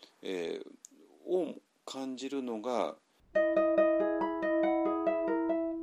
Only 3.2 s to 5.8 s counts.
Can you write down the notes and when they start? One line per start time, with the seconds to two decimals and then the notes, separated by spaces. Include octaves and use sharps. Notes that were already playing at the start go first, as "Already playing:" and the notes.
3.35 E4 D#5
3.56 D#5
3.78 D#5
4.00 G#4
4.21 B5
4.42 D#5
4.63 F#5
4.85 G#4
5.07 E5
5.28 A#4
5.49 E5